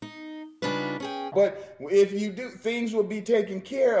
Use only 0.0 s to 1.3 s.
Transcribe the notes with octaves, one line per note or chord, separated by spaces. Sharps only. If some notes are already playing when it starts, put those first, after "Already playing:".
D#4
C#3 G3 D4 D#4 F4 B4
C#4 G#4 G5